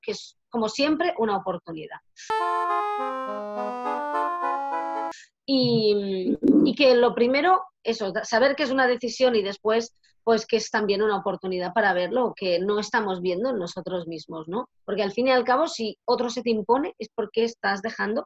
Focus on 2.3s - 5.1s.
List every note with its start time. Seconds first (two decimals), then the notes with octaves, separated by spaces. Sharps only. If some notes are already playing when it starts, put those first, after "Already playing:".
Already playing: A4
2.40 F4
2.69 G#4
2.99 C4
3.27 G#3
3.56 B3
3.85 D4 G#4
4.13 F4 A4
4.42 C#4 B4
4.71 E4 B4
4.95 A4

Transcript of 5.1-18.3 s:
Y, que lo primero, eso, saber que es una decisión y después, pues que es también una oportunidad para verlo, que no estamos viendo en nosotros mismos, ¿no? Porque al fin y al cabo, si otro se te impone, es porque estás dejando